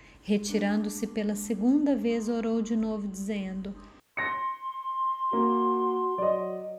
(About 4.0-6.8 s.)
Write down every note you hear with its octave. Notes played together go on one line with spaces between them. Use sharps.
C6 A#6 C#7
A#3 F#4
F#3 D5 D#5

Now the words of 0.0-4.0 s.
Retirando-se pela segunda vez, orou de novo, dizendo: